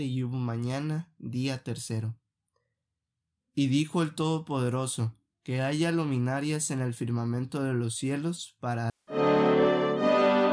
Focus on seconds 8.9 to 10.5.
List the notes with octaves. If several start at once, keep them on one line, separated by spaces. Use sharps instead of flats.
D3 F#3 A3 C4 D#5
D5
G3 B3 D4 D#5